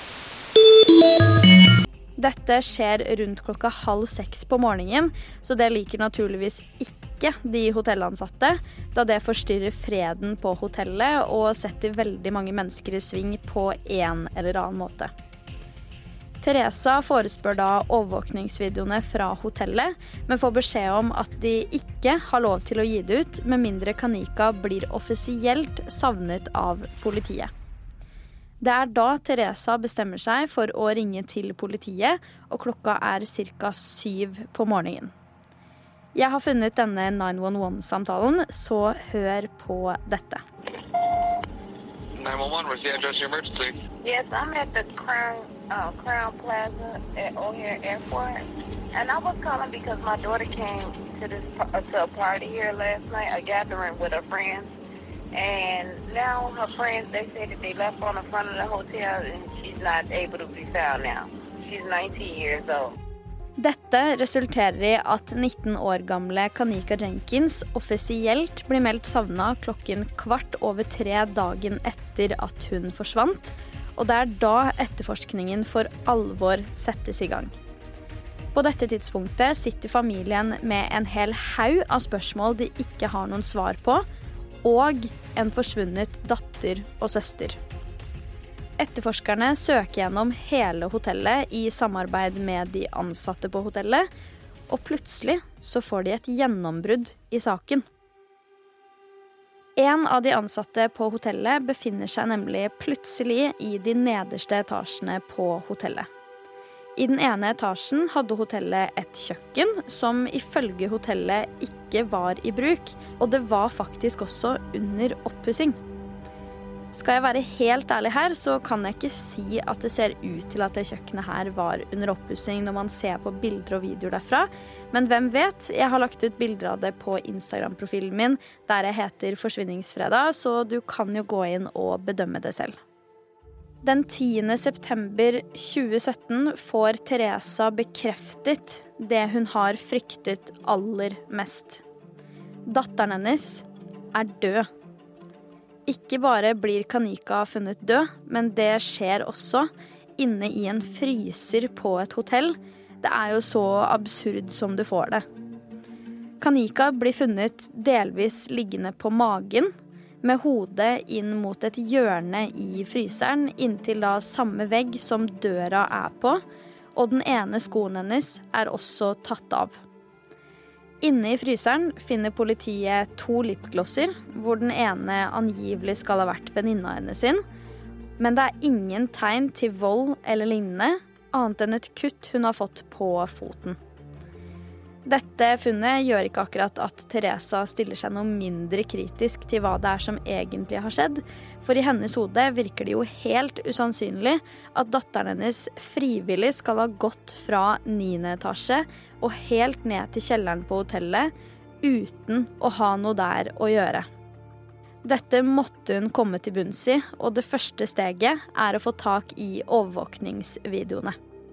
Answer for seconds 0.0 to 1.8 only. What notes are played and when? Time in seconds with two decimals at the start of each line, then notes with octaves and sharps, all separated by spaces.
0.56 A4
0.88 E4
1.01 E5
1.20 G#2
1.44 F#3
1.67 A#2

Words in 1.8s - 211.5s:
Dette skjer rundt klokka halv seks på morgenen, så det liker naturligvis ikke de hotellansatte, da det forstyrrer freden på hotellet og setter veldig mange mennesker i sving på en eller annen måte. Teresa forespør da overvåkningsvideoene fra hotellet, men får beskjed om at de ikke har lov til å gi det ut, med mindre Kanika blir offisielt savnet av politiet. Det er da Teresa bestemmer seg for å ringe til politiet, og klokka er ca. syv på morgenen. Jeg har funnet denne 911-samtalen, så hør på dette. 911, what's the address of emergency? Yes, I'm at the Crown uh, Crown Plaza at O'Hare Airport, and I was calling because my daughter came to this uh, to a party here last night, a gathering with her friends, and now her friends they say that they left on the front of the hotel, and she's not able to be found now. She's 19 years old. Dette resulterer i at 19 år gamle Kanika Jenkins offisielt blir meldt savna klokken kvart over tre dagen etter at hun forsvant, og det er da etterforskningen for alvor settes i gang. På dette tidspunktet sitter familien med en hel haug av spørsmål de ikke har noen svar på, og en forsvunnet datter og søster. Etterforskerne søker gjennom hele hotellet i samarbeid med de ansatte på hotellet, og plutselig så får de et gjennombrudd i saken. En av de ansatte på hotellet befinner seg nemlig plutselig i de nederste etasjene på hotellet. I den ene etasjen hadde hotellet et kjøkken som ifølge hotellet ikke var i bruk, og det var faktisk også under oppussing. Skal jeg være helt ærlig her, så kan jeg ikke si at det ser ut til at det kjøkkenet her var under oppussing når man ser på bilder og videoer derfra. Men hvem vet? Jeg har lagt ut bilder av det på Instagram-profilen min der jeg heter Forsvinningsfredag, så du kan jo gå inn og bedømme det selv. Den 10. september 2017 får Teresa bekreftet det hun har fryktet aller mest. Datteren hennes er død. Ikke bare blir Kanika funnet død, men det skjer også inne i en fryser på et hotell. Det er jo så absurd som du får det. Kanika blir funnet delvis liggende på magen, med hodet inn mot et hjørne i fryseren inntil da samme vegg som døra er på, og den ene skoen hennes er også tatt av. Inne i fryseren finner politiet to lipglosser, hvor den ene angivelig skal ha vært venninna hennes sin. Men det er ingen tegn til vold eller lignende, annet enn et kutt hun har fått på foten. Dette funnet gjør ikke akkurat at Teresa stiller seg noe mindre kritisk til hva det er som egentlig har skjedd, for i hennes hode virker det jo helt usannsynlig at datteren hennes frivillig skal ha gått fra niende etasje og helt ned til kjelleren på hotellet uten å ha noe der å gjøre. Dette måtte hun komme til bunns i, og det første steget er å få tak i overvåkningsvideoene.